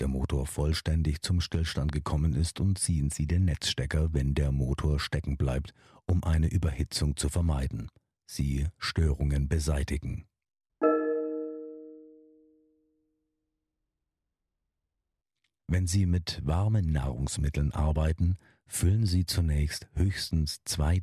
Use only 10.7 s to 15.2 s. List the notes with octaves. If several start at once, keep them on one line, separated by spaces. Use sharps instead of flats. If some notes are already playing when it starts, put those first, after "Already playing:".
D#4 A#4 D#5